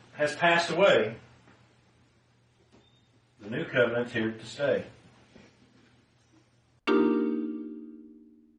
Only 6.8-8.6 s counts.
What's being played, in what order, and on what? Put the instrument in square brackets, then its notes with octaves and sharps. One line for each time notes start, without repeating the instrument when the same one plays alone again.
[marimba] A#3 D4 D#4 F4 G4 A#4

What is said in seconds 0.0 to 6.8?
has passed away. The new covenant's here to stay.